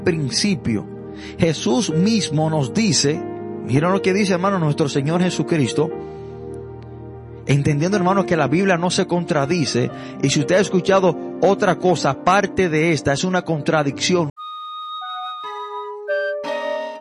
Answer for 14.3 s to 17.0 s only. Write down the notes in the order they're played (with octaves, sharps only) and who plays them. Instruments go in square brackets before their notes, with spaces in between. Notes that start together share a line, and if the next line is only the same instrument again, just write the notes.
[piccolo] D#6
[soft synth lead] F#5
[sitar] G#4 [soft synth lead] B5
[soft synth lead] D5 [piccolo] G6
[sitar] A#3 C#4 D#5 [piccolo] A#5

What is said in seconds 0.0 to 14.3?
principio. Jesús mismo nos dice, miren lo que dice, hermano, nuestro Señor Jesucristo, entendiendo hermano que la Biblia no se contradice y si usted ha escuchado otra cosa aparte de esta es una contradicción,